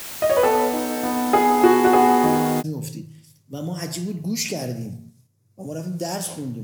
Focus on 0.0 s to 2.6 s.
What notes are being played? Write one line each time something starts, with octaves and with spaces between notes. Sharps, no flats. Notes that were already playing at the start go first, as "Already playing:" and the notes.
D#5
C#5
B4
B3 A4
D#4
B3
B3 G#4
B3 F#4
F#4
B3 G#4
D#3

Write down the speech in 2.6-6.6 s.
میافتید و ما عجیب بود گوش کردیم. و ما رفتیم درس خوندیم.